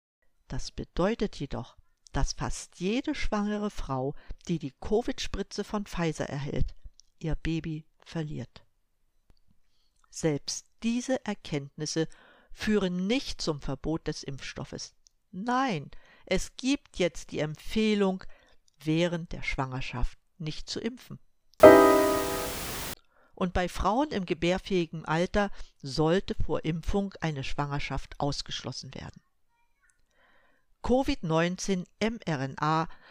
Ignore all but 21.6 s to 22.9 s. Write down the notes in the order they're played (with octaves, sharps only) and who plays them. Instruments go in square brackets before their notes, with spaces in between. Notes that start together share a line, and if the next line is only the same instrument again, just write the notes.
[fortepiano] C#4 D#4 E4 G4 B4 D#5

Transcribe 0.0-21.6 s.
Das bedeutet jedoch, dass fast jede schwangere Frau, die die Covid-Spritze von Pfizer erhält, ihr Baby verliert. Selbst diese Erkenntnisse führen nicht zum Verbot des Impfstoffes. Nein, es gibt jetzt die Empfehlung, während der Schwangerschaft nicht zu impfen.